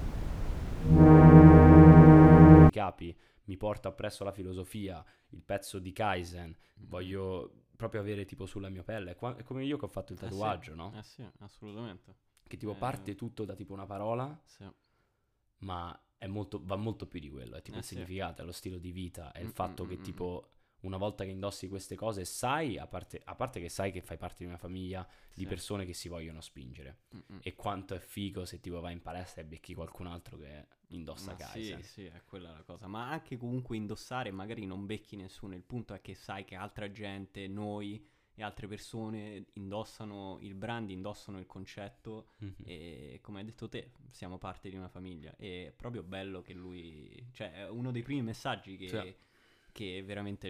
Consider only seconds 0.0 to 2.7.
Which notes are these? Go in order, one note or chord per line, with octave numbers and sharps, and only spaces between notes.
E2 D#3